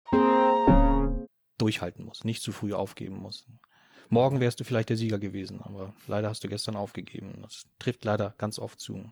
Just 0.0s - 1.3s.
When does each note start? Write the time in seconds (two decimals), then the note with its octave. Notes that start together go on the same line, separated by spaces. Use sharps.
0.13 A#3 C4 G#4 C5 A#5
0.67 D1 C#3 A#3 C4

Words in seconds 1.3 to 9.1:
durchhalten muss, nicht zu früh aufgeben muss. Morgen wärst du vielleicht der Sieger gewesen, aber leider hast du gestern aufgegeben. Das trifft leider ganz oft zu.